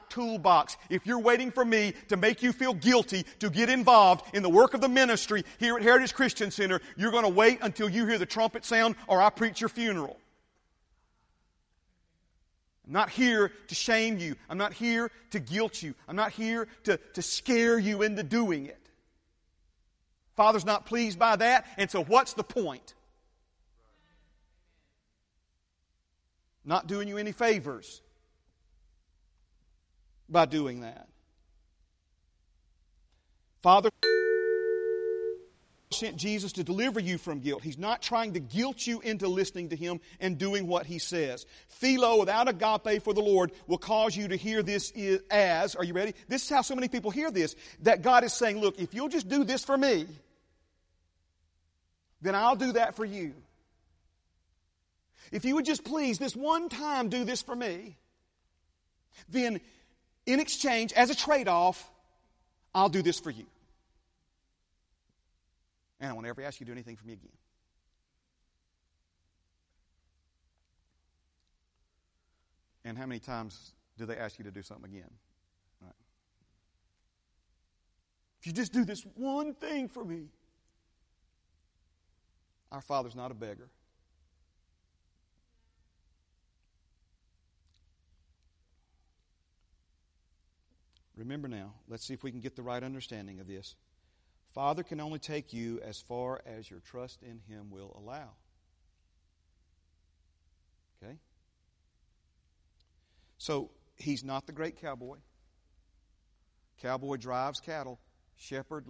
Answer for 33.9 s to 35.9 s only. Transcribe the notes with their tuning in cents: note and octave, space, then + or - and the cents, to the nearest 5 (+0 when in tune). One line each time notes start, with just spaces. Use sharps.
F#4 +0 A4 +25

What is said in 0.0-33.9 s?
toolbox. If you're waiting for me to make you feel guilty to get involved in the work of the ministry here at Heritage Christian Center, you're going to wait until you hear the trumpet sound or I preach your funeral. I'm not here to shame you. I'm not here to guilt you. I'm not here to, to scare you into doing it. Father's not pleased by that, and so what's the point? Not doing you any favors by doing that. Father